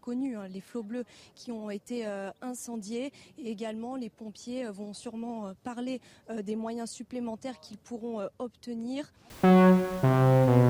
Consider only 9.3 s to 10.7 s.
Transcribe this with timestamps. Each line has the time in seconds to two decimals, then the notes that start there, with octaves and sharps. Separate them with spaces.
9.43 F#3
10.03 C3
10.47 B2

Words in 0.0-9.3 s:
connu, hein, les flots bleus qui ont été euh, incendiés. Et également, les pompiers euh, vont sûrement euh, parler des moyens supplémentaires qu'ils pourront obtenir.